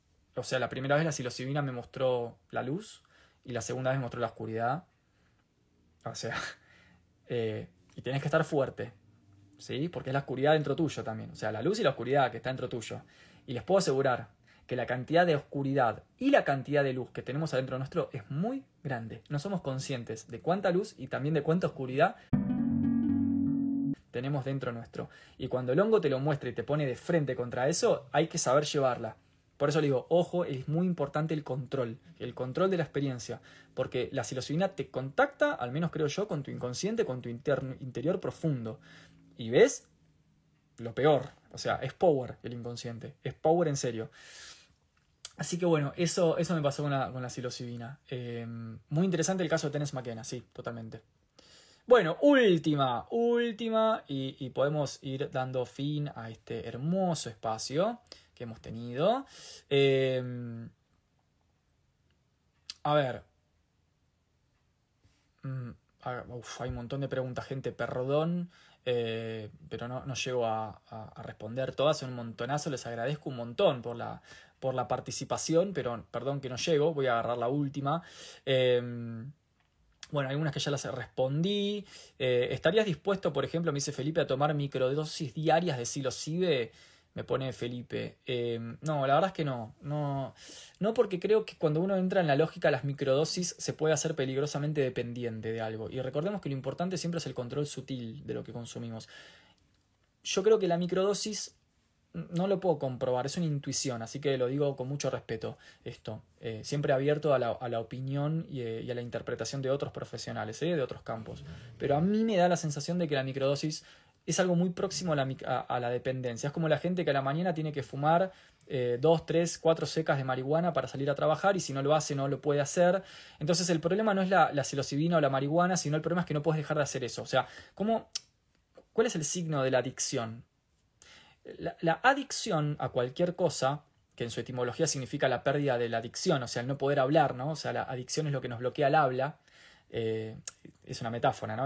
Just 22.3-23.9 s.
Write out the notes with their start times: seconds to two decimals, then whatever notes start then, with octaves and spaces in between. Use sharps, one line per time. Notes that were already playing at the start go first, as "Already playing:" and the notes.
22.33 D3 G3 B3
22.49 B3
22.58 A#3 C#4
22.71 G2
22.83 A#3 C#4
23.03 D4
23.09 G2 A#3 C#4
23.46 D3